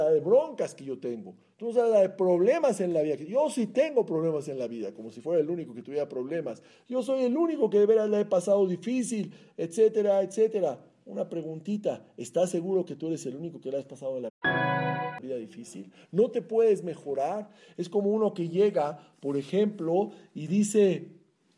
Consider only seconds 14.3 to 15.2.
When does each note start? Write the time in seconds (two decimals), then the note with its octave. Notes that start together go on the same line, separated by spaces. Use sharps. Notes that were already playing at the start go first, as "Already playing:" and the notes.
14.44 C3 D#3 F#3 B4 F#5 G#6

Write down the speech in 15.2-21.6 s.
vida difícil? ¿No te puedes mejorar? Es como uno que llega, por ejemplo, y dice,